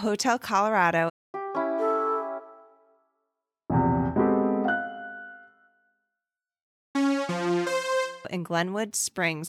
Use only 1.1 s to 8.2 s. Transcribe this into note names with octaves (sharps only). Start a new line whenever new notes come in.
G4
C#4 E4
A4
A#1 E2 C3
G#3 B3 C4 F#4 G4 A4
F5 F#6
C#4
F3
C5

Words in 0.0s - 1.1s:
Hotel Colorado